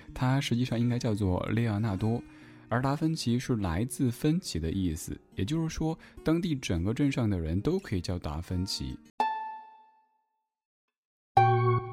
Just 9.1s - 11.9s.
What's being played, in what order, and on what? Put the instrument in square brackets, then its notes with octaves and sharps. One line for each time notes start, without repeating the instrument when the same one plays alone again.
[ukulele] A5
[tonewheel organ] A#2 F#4 C#6 [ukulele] G5